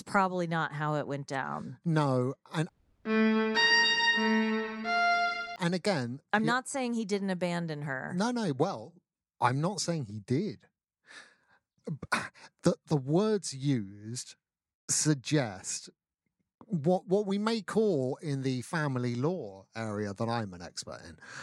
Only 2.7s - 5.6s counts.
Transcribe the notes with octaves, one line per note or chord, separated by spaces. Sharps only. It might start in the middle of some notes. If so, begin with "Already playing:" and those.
A3
A#5
A3
F5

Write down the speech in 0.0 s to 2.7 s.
probably not how it went down. No. And